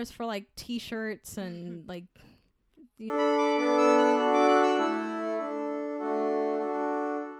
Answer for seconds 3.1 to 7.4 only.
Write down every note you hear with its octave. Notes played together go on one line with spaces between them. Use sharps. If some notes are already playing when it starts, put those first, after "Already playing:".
Already playing: D4 A4
B5
D6
B3 D4 A4 D6
E6
F#6
D4 F#4 A4
D6
F#6
E6
A3 E4 A4
D4 A4
A3 D4 F#4 A4
D4 F#4 A4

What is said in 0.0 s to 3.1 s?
is for like t-shirts and like you